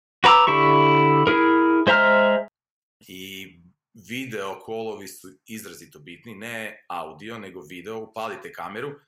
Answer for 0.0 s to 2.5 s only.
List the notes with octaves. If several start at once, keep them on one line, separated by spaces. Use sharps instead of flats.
F#4 B4 A#5 D6 E6
D3 E4 G4 C#6
E4 G#4 A#4
G#3 C5 E5 A#5 F6